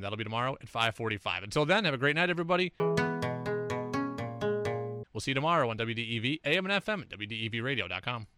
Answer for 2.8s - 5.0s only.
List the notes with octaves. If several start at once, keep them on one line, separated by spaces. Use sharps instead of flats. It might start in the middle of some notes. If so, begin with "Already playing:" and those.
Already playing: E3 G#3
B3
B2
G#3
B2
C#4
A#2
G#3
A#2